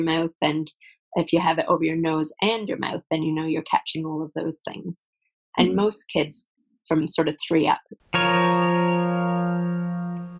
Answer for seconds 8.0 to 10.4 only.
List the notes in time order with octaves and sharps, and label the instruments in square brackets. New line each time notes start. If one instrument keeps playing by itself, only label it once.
[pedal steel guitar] F3 A#4 C#5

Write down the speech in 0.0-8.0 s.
mouth. And if you have it over your nose and your mouth, then you know you're catching all of those things. And mm. most kids from sort of three up